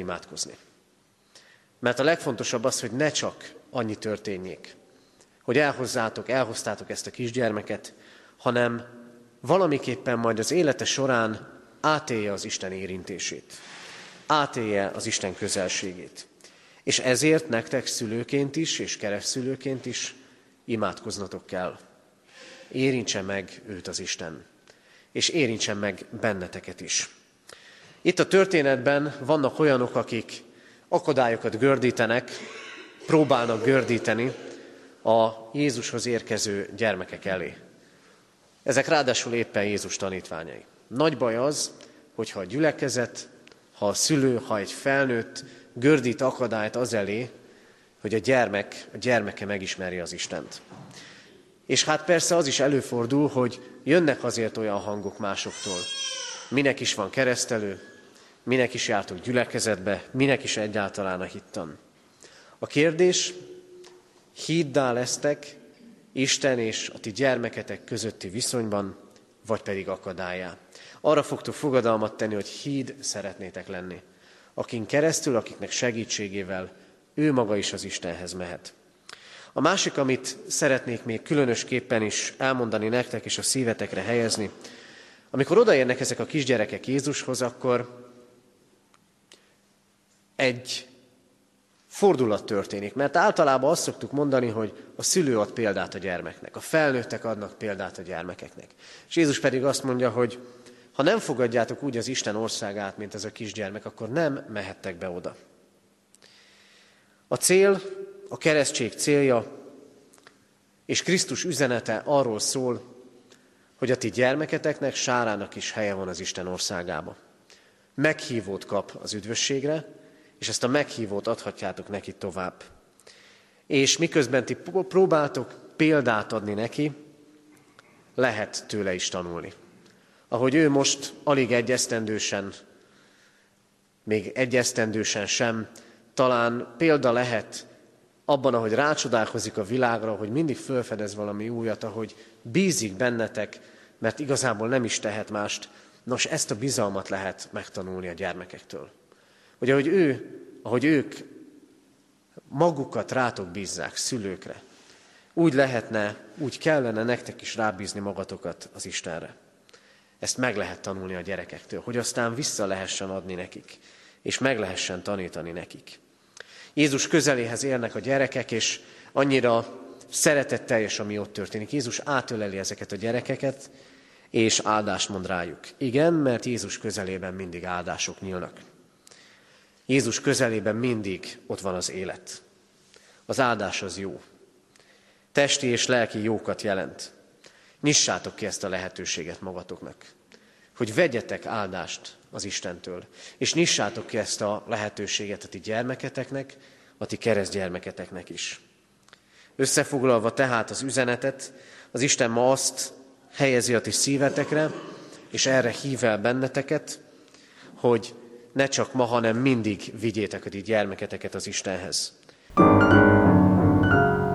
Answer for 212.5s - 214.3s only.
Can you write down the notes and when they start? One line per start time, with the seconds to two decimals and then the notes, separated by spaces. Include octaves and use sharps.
212.57 G#1 G2 D#3 G#3 C#4 D6
212.81 F6
212.90 G#1 G2 D#3 G#3 C#4 F#6
213.24 G#1 F#2 D3
213.57 G#1 F#2 D3
213.83 F#6
213.91 C#2 C#3 F#3 F6